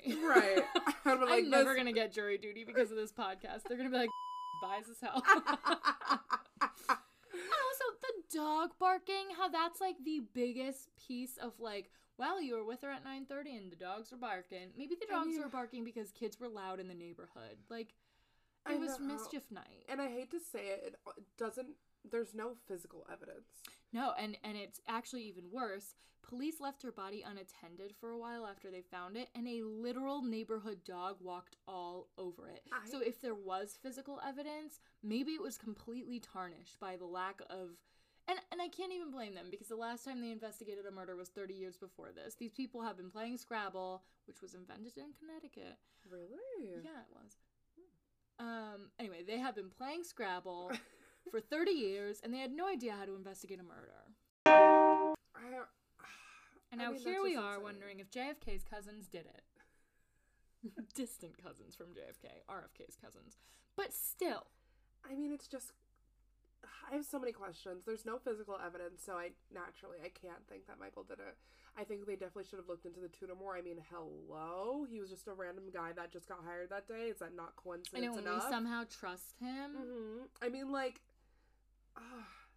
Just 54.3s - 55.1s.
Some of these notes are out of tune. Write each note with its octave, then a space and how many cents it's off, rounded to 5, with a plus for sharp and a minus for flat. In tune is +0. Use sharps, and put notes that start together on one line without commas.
D#4 +0 G4 -25